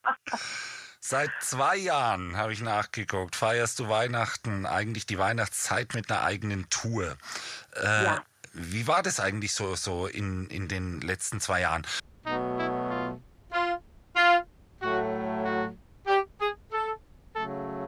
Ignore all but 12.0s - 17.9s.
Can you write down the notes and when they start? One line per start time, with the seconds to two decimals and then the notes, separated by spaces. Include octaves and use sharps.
12.24 B2 F#3 A3 D#4
12.56 E4
12.88 F4
13.52 F4
14.16 F4
14.79 A2 F#3 A3 F#4
15.44 F#4
16.07 G4
16.40 G#4
16.71 A4
17.35 C#3 F#3 A3 A4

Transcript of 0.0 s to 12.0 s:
Seit zwei Jahren habe ich nachgeguckt, feierst du Weihnachten, eigentlich die Weihnachtszeit mit einer eigenen Tour. Äh, ja. Wie war das eigentlich so, so in, in den letzten zwei Jahren?